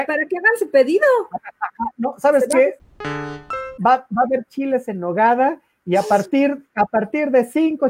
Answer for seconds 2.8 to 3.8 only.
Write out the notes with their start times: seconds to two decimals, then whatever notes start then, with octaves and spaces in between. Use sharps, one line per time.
3.00 D3 G#4
3.50 C5 E6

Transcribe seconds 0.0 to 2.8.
para que hagan su pedido. No, ¿sabes qué?